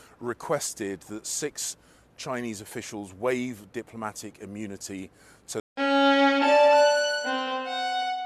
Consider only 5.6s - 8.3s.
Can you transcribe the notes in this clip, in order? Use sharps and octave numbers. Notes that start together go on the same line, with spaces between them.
C#4
D5 A5
F#6
C4
F#5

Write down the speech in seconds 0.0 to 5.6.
requested that six Chinese officials waive diplomatic immunity so